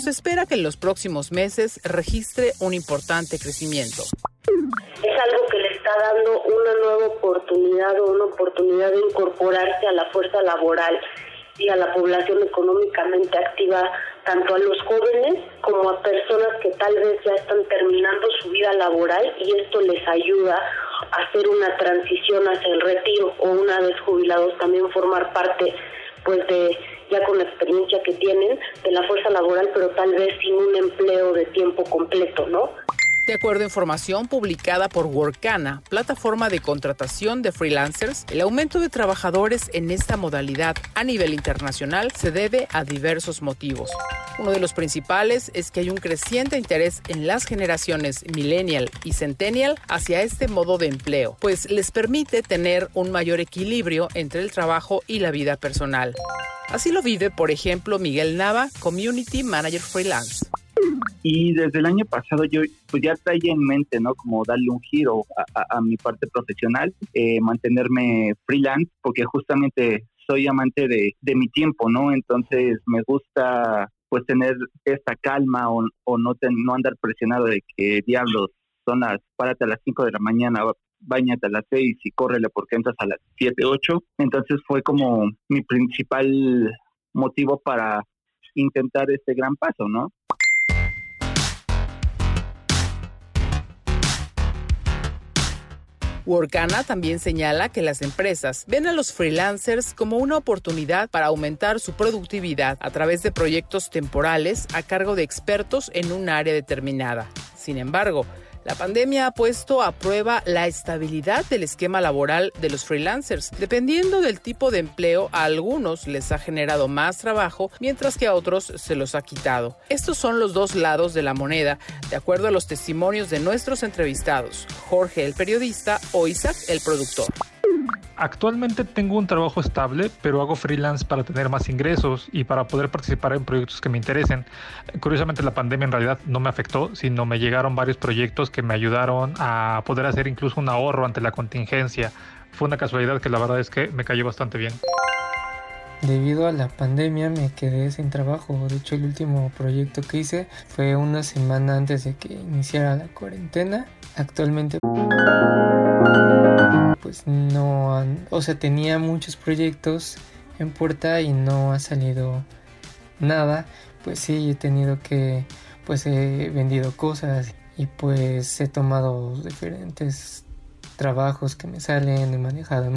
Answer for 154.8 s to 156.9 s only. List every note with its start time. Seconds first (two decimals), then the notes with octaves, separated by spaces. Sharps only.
154.83 A#2
154.97 G#3
155.11 C4 G#6
155.18 F#6
155.26 D#4 F6
155.41 A#2
155.56 G#3
155.70 C4
155.85 D#4
156.00 A#2
156.05 F6
156.14 G#3 F#6
156.30 C4
156.44 D#4
156.58 G#2 F#6
156.73 D#3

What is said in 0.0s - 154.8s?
se espera que en los próximos meses registre un importante crecimiento es algo que le está dando una nueva oportunidad o una oportunidad de incorporarse a la fuerza laboral y a la población económicamente activa, tanto a los jóvenes como a personas que tal vez ya están terminando su vida laboral y esto les ayuda a hacer una transición hacia el retiro o una vez jubilados también formar parte pues de ya con la experiencia que tienen de la fuerza laboral, pero tal vez sin un empleo de tiempo completo, ¿no? De acuerdo a información publicada por Workana, plataforma de contratación de freelancers, el aumento de trabajadores en esta modalidad a nivel internacional se debe a diversos motivos. Uno de los principales es que hay un creciente interés en las generaciones millennial y centennial hacia este modo de empleo, pues les permite tener un mayor equilibrio entre el trabajo y la vida personal. Así lo vive, por ejemplo, Miguel Nava, Community Manager Freelance. Y desde el año pasado yo pues ya traía en mente, ¿no? Como darle un giro a, mi parte profesional, eh, mantenerme freelance, porque justamente soy amante de, de, mi tiempo, ¿no? Entonces me gusta pues tener esta calma o, o no, no andar presionado de que diablos son las, párate a las 5 de la mañana, bañate a las 6 y córrele porque entras a las 7, 8. Entonces fue como mi principal motivo para intentar este gran paso, ¿no? Workana también señala que las empresas ven a los freelancers como una oportunidad para aumentar su productividad a través de proyectos temporales a cargo de expertos en un área determinada. Sin embargo, la pandemia ha puesto a prueba la estabilidad del esquema laboral de los freelancers. Dependiendo del tipo de empleo, a algunos les ha generado más trabajo, mientras que a otros se los ha quitado. Estos son los dos lados de la moneda, de acuerdo a los testimonios de nuestros entrevistados, Jorge el periodista o Isaac el productor. Actualmente tengo un trabajo estable, pero hago freelance para tener más ingresos y para poder participar en proyectos que me interesen. Curiosamente la pandemia en realidad no me afectó, sino me llegaron varios proyectos que me ayudaron a poder hacer incluso un ahorro ante la contingencia. Fue una casualidad que la verdad es que me cayó bastante bien. Debido a la pandemia me quedé sin trabajo. De hecho, el último proyecto que hice fue una semana antes de que iniciara la cuarentena actualmente